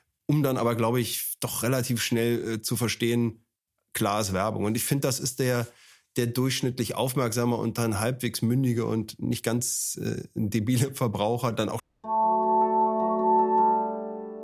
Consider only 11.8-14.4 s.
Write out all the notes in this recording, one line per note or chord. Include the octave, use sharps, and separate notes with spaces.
A3
F#3
D4
A4
A3
F#3
D4
A4
G3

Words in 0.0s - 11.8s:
Um dann aber, glaube ich, doch relativ schnell äh, zu verstehen, klar ist Werbung. Und ich finde, das ist der, der durchschnittlich aufmerksame und dann halbwegs mündige und nicht ganz äh, debile Verbraucher dann auch